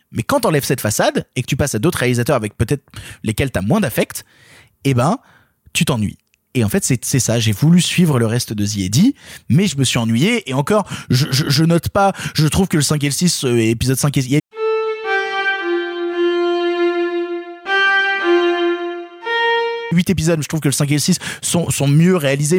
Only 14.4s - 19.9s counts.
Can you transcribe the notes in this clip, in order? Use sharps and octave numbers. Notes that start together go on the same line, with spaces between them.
A4
G4
F4
F4
G4
F4
A#4